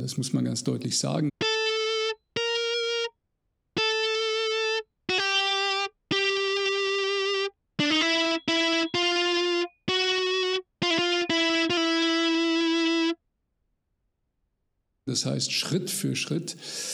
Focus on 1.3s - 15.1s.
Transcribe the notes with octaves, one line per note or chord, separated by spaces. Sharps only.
A4
A#4
A4
F#4
G4
G4
D4
D#4
E4
E4
F4
F#4
F4
E4
F4
E4
F4
E4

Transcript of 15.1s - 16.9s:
Das heißt, Schritt für Schritt